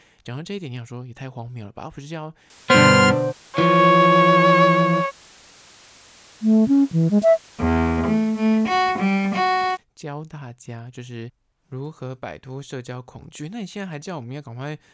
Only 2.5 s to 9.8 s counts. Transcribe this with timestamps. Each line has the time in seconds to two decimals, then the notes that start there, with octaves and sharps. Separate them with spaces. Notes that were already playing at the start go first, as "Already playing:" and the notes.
2.70 G2 B2 D3 B3 C5 C6 F6
3.58 E3 F3 C#5
6.42 A3
6.68 C#4
6.92 E3
7.11 G#3
7.23 E5
7.60 E2
8.07 A3
8.36 A3
8.68 F#4
8.98 G3
9.35 F#4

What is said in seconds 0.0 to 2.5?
讲到这一点，你想说也太荒谬了吧？而不是要